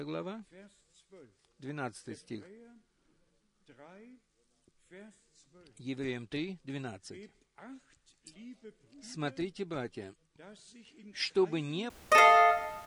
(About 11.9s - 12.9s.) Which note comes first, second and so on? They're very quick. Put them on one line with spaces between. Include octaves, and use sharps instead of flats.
D#5 A4 F5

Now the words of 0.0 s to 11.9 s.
глава, 12 стих. Евреям 3, 12. «Смотрите, братья, чтобы не